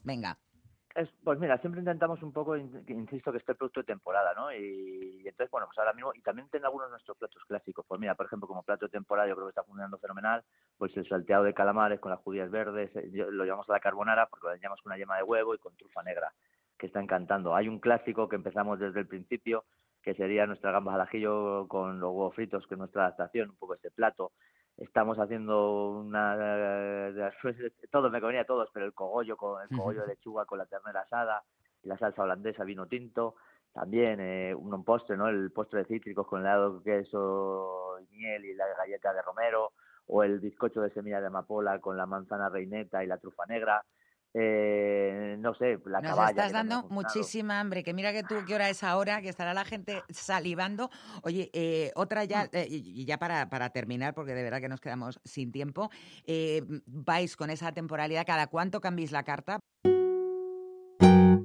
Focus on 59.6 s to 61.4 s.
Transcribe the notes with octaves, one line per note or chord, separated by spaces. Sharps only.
F#4
F#2 F#3 G4 G5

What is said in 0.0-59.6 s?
Venga. Es, pues mira, siempre intentamos un poco, insisto, que esté el producto de temporada, ¿no? Y, entonces, bueno, pues ahora mismo, y también tengo algunos de nuestros platos clásicos. Pues mira, por ejemplo, como plato de temporada, yo creo que está funcionando fenomenal, pues el salteado de calamares con las judías verdes, eh, lo llamamos a la carbonara porque lo llamamos con una yema de huevo y con trufa negra, que está encantando. Hay un clásico que empezamos desde el principio, que sería nuestras gambas al ajillo con los huevos fritos, que es nuestra adaptación, un poco este plato. Estamos haciendo una... de las- Todos, me comía todos, pero el cogollo con el cogollo de lechuga con la ternera asada y la salsa holandesa vino tinto. También eh, un un postre, ¿no? El postre de cítricos con helado, queso y miel y la galleta de romero. O el bizcocho de semilla de amapola con la manzana reineta y la trufa negra. Eh, no sé, la Nos caballa. estás dando muchísima hambre, que mira que tú, qué hora es ahora, que estará la gente salivando. Oye, eh, otra ya, Mm. eh, y ya para, para terminar, porque de verdad que nos quedamos sin tiempo, eh, vais con esa temporalidad, ¿cada cuánto cambiéis la carta?